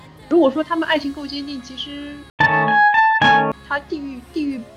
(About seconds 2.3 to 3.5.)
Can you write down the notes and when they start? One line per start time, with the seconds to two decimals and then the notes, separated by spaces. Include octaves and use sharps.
2.40 D#3 A3 C#4 A5
2.68 G#5
2.94 A5
3.22 D#3 A3 C#4 G#5